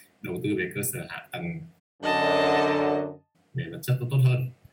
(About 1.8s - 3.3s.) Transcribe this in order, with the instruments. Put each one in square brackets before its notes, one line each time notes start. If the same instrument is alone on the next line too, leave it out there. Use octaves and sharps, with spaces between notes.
[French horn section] F#2 D3 [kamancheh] D#5 A5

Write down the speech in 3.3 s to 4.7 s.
về vật chất tốt tốt hơn